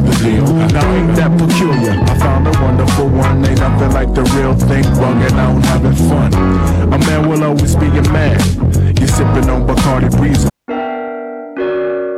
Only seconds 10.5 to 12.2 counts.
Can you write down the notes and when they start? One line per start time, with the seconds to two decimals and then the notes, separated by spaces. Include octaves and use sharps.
10.68 B3 D4 A#4 E5 G5
11.57 C#4 F#4 A#4 D5